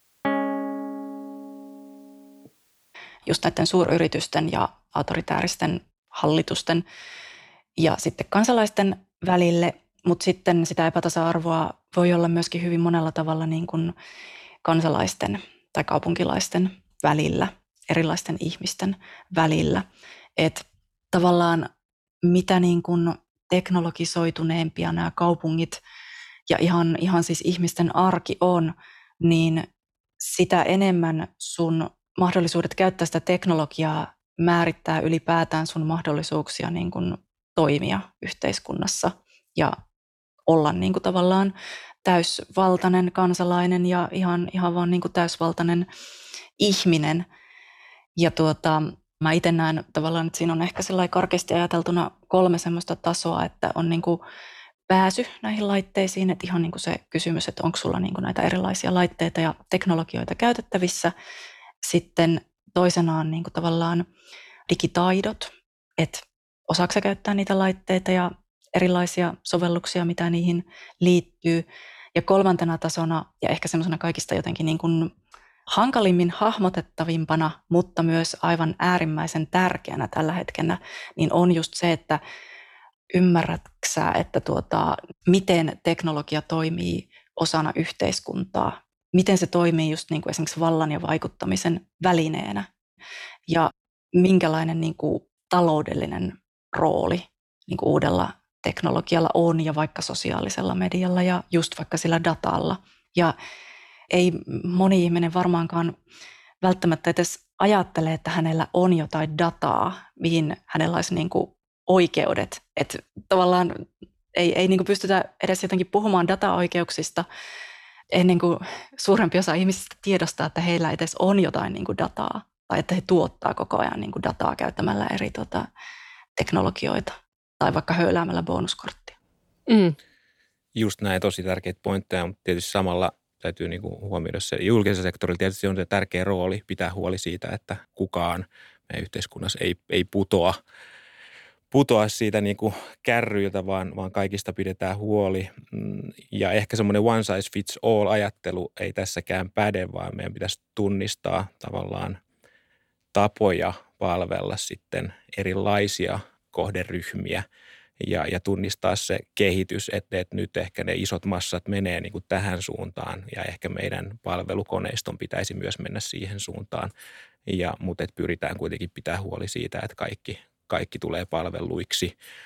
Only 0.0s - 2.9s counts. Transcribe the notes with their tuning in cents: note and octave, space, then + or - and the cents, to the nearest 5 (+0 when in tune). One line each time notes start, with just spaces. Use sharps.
G#3 -15 C#4 +0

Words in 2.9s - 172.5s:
just näiden suuryritysten ja autoritääristen hallitusten ja sitten kansalaisten välille, mutta sitten sitä epätasa-arvoa voi olla myöskin hyvin monella tavalla niin kuin kansalaisten tai kaupunkilaisten välillä, erilaisten ihmisten välillä. Että tavallaan mitä niin kuin teknologisoituneempia nämä kaupungit ja ihan, ihan siis ihmisten arki on, niin sitä enemmän sun mahdollisuudet käyttää sitä teknologiaa määrittää ylipäätään sun mahdollisuuksia niin kuin toimia yhteiskunnassa ja olla niin kuin tavallaan täysvaltainen kansalainen ja ihan, ihan vaan niin kuin täysvaltainen ihminen. Ja tuota, mä itse näen tavallaan, että siinä on ehkä sellainen karkeasti ajateltuna kolme semmoista tasoa, että on niin kuin pääsy näihin laitteisiin, että ihan niin kuin se kysymys, että onko sulla niin kuin näitä erilaisia laitteita ja teknologioita käytettävissä. Sitten toisena on niin kuin tavallaan digitaidot, että osaako käyttää niitä laitteita ja erilaisia sovelluksia, mitä niihin liittyy. Ja kolmantena tasona, ja ehkä semmoisena kaikista jotenkin niin kuin hankalimmin hahmotettavimpana, mutta myös aivan äärimmäisen tärkeänä tällä hetkellä, niin on just se, että ymmärrätkö että tuota, miten teknologia toimii osana yhteiskuntaa, miten se toimii just niin kuin esimerkiksi vallan ja vaikuttamisen välineenä ja minkälainen niin kuin taloudellinen rooli niin kuin uudella teknologialla on ja vaikka sosiaalisella medialla ja just vaikka sillä datalla. Ja ei moni ihminen varmaankaan välttämättä edes ajattele, että hänellä on jotain dataa, mihin hänellä olisi niin kuin oikeudet. Että tavallaan ei, ei niin kuin pystytä edes jotenkin puhumaan dataoikeuksista ennen kuin suurempi osa ihmisistä tiedostaa, että heillä edes on jotain niin kuin dataa tai että he tuottaa koko ajan niin kuin dataa käyttämällä eri tota, teknologioita tai vaikka höyläämällä bonuskorttia. Mm. Just näin, tosi tärkeitä pointteja, mutta tietysti samalla täytyy niin kuin huomioida se julkisella sektorilla tietysti on se tärkeä rooli pitää huoli siitä, että kukaan meidän yhteiskunnassa ei, ei putoa, putoa siitä niin kuin kärryiltä, vaan, vaan kaikista pidetään huoli. Mm, ja ehkä semmoinen one size fits all ajattelu ei tässäkään päde, vaan meidän pitäisi tunnistaa tavallaan tapoja palvella sitten erilaisia kohderyhmiä ja, ja tunnistaa se kehitys, että, että nyt ehkä ne isot massat menee niin kuin tähän suuntaan ja ehkä meidän palvelukoneiston pitäisi myös mennä siihen suuntaan. Ja, mutta pyritään kuitenkin pitää huoli siitä, että kaikki, kaikki tulee palveluiksi.